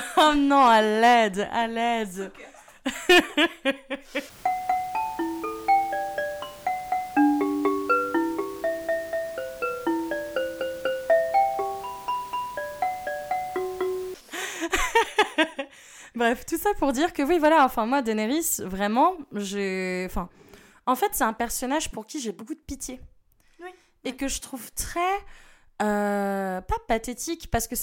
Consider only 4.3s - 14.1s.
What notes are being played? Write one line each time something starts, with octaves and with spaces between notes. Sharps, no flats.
F#5
F#5
A5
E4
A4
G5
D5
D5
C6
F#5
F#5
D4
G4
G4
B4
E4
G4
E5
E5
E5
C5
B4
E4
D5
C5
C5
C5
E5
G5
G4
B5
B5
B5
D5
F#5
D5
F#5
F#4
F#4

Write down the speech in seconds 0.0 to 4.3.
Oh non, à l'aide, à l'aide.